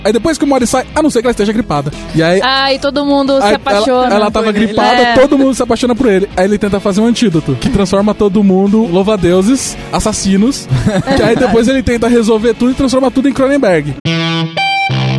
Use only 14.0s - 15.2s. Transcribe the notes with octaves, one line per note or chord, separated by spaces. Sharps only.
E3
G5
C2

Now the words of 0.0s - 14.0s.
Aí depois que o Mori sai, a não ser que ela esteja gripada. E aí. Ah, e todo mundo se apaixona. ela, ela tava gripada, É. todo mundo se apaixona por ele. Aí ele tenta fazer um antídoto que transforma todo mundo louva-deuses, assassinos. que aí depois ele tenta resolver tudo e transforma tudo em Cronenberg.